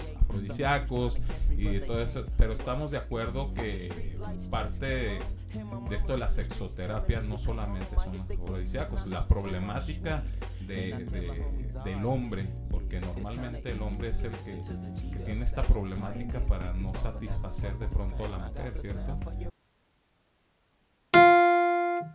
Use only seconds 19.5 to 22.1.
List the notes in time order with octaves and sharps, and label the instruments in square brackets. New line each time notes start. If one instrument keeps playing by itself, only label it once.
[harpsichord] F4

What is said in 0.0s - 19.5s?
afrodisíacos y de todo eso, pero estamos de acuerdo que parte de, de esto de la sexoterapia no solamente son afrodisíacos, la problemática de- del hombre, porque normalmente el hombre es el que, que tiene esta problemática para no satisfacer de pronto a la mujer, ¿cierto?